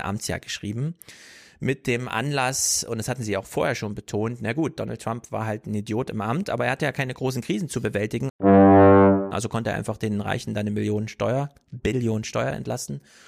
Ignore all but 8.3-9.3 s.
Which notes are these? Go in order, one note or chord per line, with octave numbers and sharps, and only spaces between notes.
G2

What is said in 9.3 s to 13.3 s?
also konnte er einfach den Reichen dann eine Million Steuer, Billion Steuer entlassen